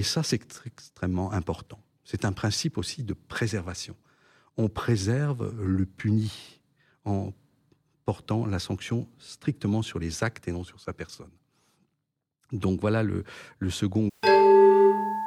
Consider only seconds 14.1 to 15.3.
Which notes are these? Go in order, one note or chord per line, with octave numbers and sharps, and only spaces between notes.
G#3 G4 A4 D5 A5 G#6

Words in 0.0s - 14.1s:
ça, c'est extrêmement important. C'est un principe aussi de préservation. On préserve le puni en portant la sanction strictement sur les actes et non sur sa personne. Donc voilà le, second